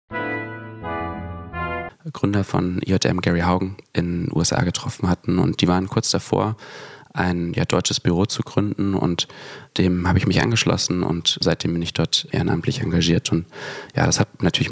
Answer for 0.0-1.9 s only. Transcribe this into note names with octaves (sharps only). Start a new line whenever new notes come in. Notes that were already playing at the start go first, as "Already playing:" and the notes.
A2 D3 F3 B3 E4 B4
F2 B3 E4 G#4 B4 D5
F2
G#2
F2
E2 B2 B3 F4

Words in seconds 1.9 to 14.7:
Gründer von IJM, Gary Haugen, in den USA getroffen hatten. Und die waren kurz davor, ein ja, deutsches Büro zu gründen. Und dem habe ich mich angeschlossen und seitdem bin ich dort ehrenamtlich engagiert. Und ja, das hat natürlich